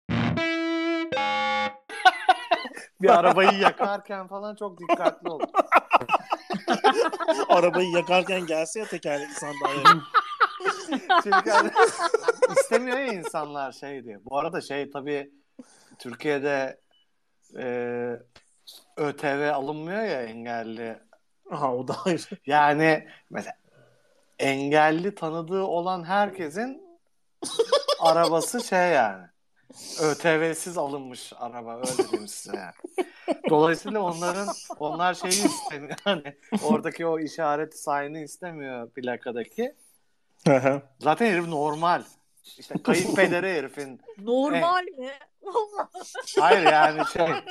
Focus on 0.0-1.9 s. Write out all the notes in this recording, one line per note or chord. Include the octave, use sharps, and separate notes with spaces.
E2 A#2
E4
C5 G#5